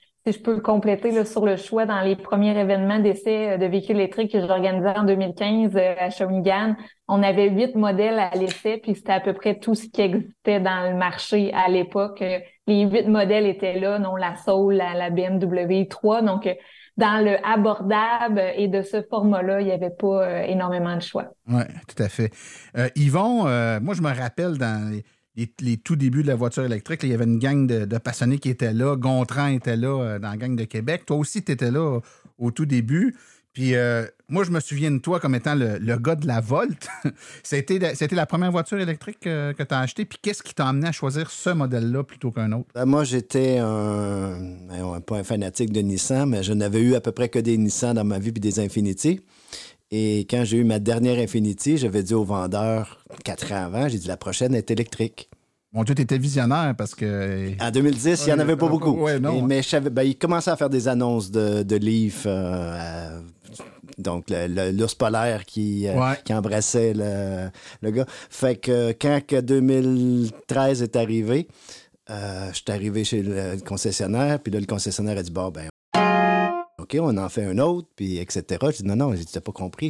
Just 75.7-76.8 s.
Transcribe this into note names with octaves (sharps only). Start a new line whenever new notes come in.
F#3 G#3 F4 D#5 G#5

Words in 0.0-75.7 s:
si je peux compléter là, sur le choix dans les premiers événements d'essai euh, de véhicules électriques que j'organisais en 2015 euh, à Shawinigan, on avait huit modèles à l'essai, puis c'était à peu près tout ce qui existait dans le marché à l'époque. Les huit modèles étaient là, non la Soul, la, BMW 3. Donc, dans le abordable et de ce format-là, il n'y avait pas énormément de choix. Oui, tout à fait. Euh, Yvon, euh, moi, je me rappelle dans les, les- tout débuts de la voiture électrique, là, il y avait une gang de, de passionnés qui étaient là. Gontran était là euh, dans la gang de Québec. Toi aussi, tu étais là au tout début. Puis euh, moi, je me souviens de toi comme étant le, le gars de la Volt. C'était la- première voiture électrique euh, que tu as achetée. Puis qu'est-ce qui t'a amené à choisir ce modèle-là plutôt qu'un autre? Ben, moi, j'étais un, ben, pas un fanatique de Nissan, mais je n'avais eu à peu près que des Nissan dans ma vie puis des Infinity. Et quand j'ai eu ma dernière Infinity, j'avais dit au vendeur, quatre ans avant, j'ai dit la prochaine est électrique. Mon Dieu, t'étais visionnaire parce que... En 2010, il n'y en avait pas beaucoup. ouais, non. Et- mais ben, il commençait à faire des annonces de, de livres. euh, à- donc, l'ours polaire qui, euh, qui embrassait le, le gars. Fait que quand que 2013 est arrivé, euh, je suis arrivé chez le concessionnaire, puis là, le concessionnaire a dit, bon, ben,